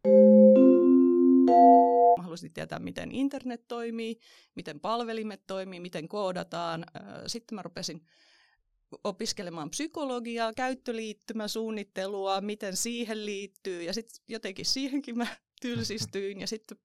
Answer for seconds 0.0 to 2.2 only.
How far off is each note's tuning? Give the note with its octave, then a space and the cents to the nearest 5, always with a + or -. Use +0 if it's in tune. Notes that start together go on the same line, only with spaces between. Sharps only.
G#3 +30 G4 +5 C5 +0
C4 +0 F4 +0
B4 -25 F5 +0 A5 -20